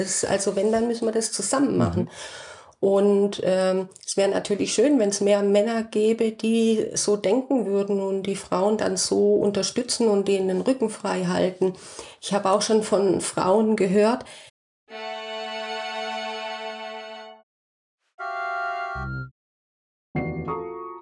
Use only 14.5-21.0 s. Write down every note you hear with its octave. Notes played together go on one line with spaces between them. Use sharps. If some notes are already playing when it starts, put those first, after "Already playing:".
A3 F#5
F#4 G4 E5 F5 F6
C2
F1 D#2 E3 F#4 D5 C7
F4 F#4 A4 A#5 C#6 D#6